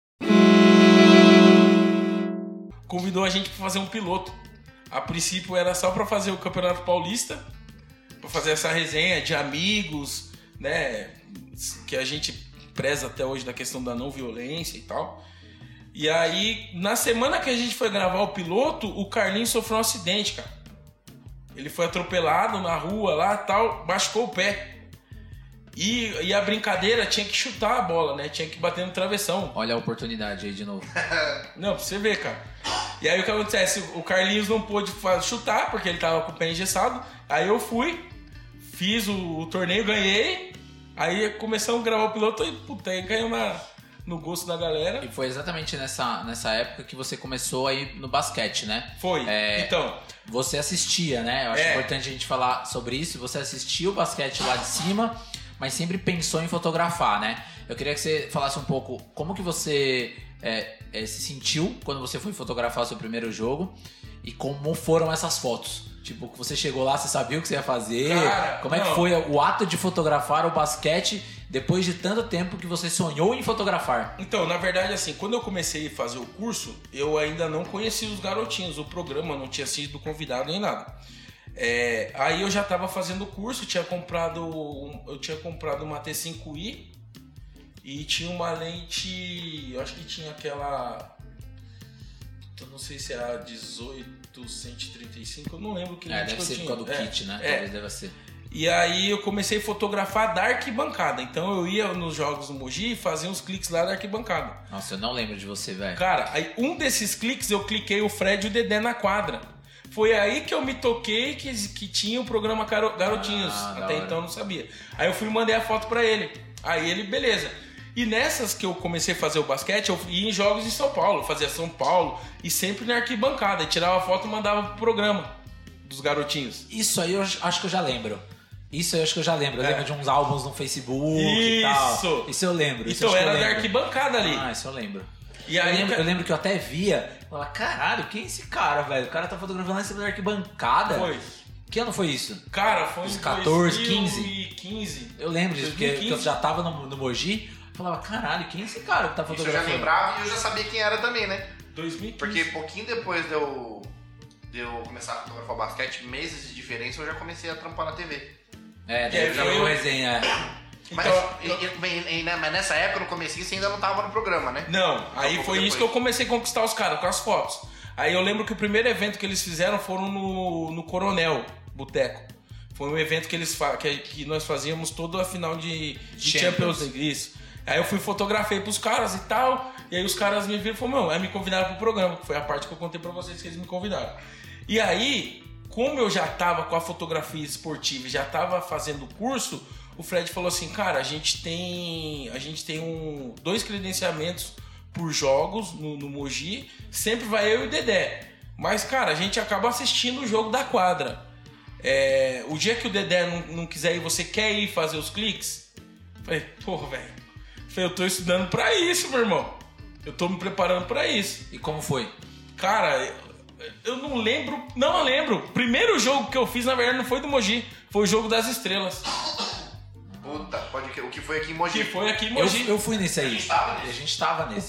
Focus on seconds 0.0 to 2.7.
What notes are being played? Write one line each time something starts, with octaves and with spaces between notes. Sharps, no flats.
F#3 G#3 E4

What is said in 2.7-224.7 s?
convidou a gente pra fazer um piloto. A princípio era só pra fazer o Campeonato Paulista pra fazer essa resenha de amigos, né? Que a gente preza até hoje da questão da não violência e tal. E aí, na semana que a gente foi gravar o piloto, o Carlinhos sofreu um acidente, cara. Ele foi atropelado na rua lá tal, machucou o pé. E, e a brincadeira tinha que chutar a bola, né? Tinha que bater no travessão. Olha a oportunidade aí de novo. Não, pra você ver, cara. E aí o que acontece? O Carlinhos não pôde chutar porque ele tava com o pé engessado. Aí eu fui, fiz o, o torneio, ganhei. Aí começamos a gravar o piloto e puta, aí caiu na, no gosto da galera. E foi exatamente nessa, nessa época que você começou aí no basquete, né? Foi. É, Então, Você assistia, né? Eu acho É. importante a gente falar sobre isso. Você assistia o basquete lá de cima, mas sempre pensou em fotografar, né? Eu queria que você falasse um pouco como que você é, é, se sentiu quando você foi fotografar o seu primeiro jogo e como foram essas fotos. Tipo, que você chegou lá, você sabia o que você ia fazer? Cara, como é que foi o ato de fotografar o basquete depois de tanto tempo que você sonhou em fotografar? então, na verdade, assim, quando eu comecei a fazer o curso, eu ainda não conhecia os garotinhos, o programa não tinha sido convidado nem nada. É, aí eu já estava fazendo o curso, tinha comprado, eu tinha comprado uma T5i e tinha uma lente, eu acho que tinha aquela, eu não sei se é a 1835, eu não lembro que É, deve que ser por causa do É, kit, né? é. Talvez deva ser. E aí eu comecei a fotografar da arquibancada. Então eu ia nos jogos do Mogi e fazia uns cliques lá da arquibancada. Nossa, eu não lembro de você, velho. Cara, aí um desses cliques eu cliquei o Fred e o Dedé na quadra. Foi aí que eu me toquei que, que tinha o programa Garo- Garotinhos. Ah, Até então eu não sabia. Aí eu fui e mandei a foto pra ele. Aí ele, beleza. E nessas que eu comecei a fazer o basquete, eu ia em jogos em São Paulo, fazia São Paulo e sempre na arquibancada. E tirava foto e mandava pro programa dos garotinhos? Isso aí eu acho que eu já lembro. Isso aí eu acho que eu já lembro. Eu lembro de uns álbuns no Facebook e tal. Isso. Isso eu lembro. isso eu Então que era eu da arquibancada ali. Ah, isso eu lembro. E eu, aí, lembro, eu lembro que eu até via. Falava, caralho, quem é esse cara, velho? O cara tá fotografando em cima da arquibancada. Foi. Que ano foi isso? Cara, foi Uns em 14, 2015. Eu lembro disso, porque, 2015. porque eu já tava no, no Mogi. Eu falava, caralho, quem é esse cara que tá Isso eu já lembrava e eu já sabia quem era também, né? 2015. Porque pouquinho depois de eu, de eu começar a fotografar basquete, meses de diferença, eu já comecei a trampar na TV. É, É, daí eu já vi eu- resenha. é. Mas, Então, e- e- e- né, mas nessa época, no comecinho, você ainda não tava no programa, né? Não, aí pouco foi isso depois. que eu comecei a conquistar os caras, com as fotos. Aí eu lembro que o primeiro evento que eles fizeram foram no, no Coronel Boteco. Foi um evento que eles fa- que, que nós fazíamos toda a final de, de Champions. Champions League. Isso. Aí eu fui fotografei pros caras e tal. E aí os caras me viram e falaram, aí me convidaram pro programa, que foi a parte que eu contei pra vocês que eles me convidaram. E aí, como eu já tava com a fotografia esportiva e já tava fazendo o curso, o Fred falou assim, cara, a gente tem. A gente tem um, dois credenciamentos por jogos no, no Mogi. Sempre vai eu e o Dedé. Mas, cara, a gente acaba assistindo o jogo da quadra. É, o dia que o Dedé não, não quiser ir, você quer ir fazer os cliques? Falei, porra, velho. Falei, eu tô estudando pra isso, meu irmão. Eu tô me preparando pra isso. E como foi? Cara, eu, eu não lembro. Não eu lembro. O primeiro jogo que eu fiz, na verdade, não foi do Mogi. Foi o jogo das estrelas. Puta, pode que o que foi aqui em Que Mogi. foi aqui em Eu, Mogi. eu fui nesse aí. A gente tava nesse. A gente tava O nesse.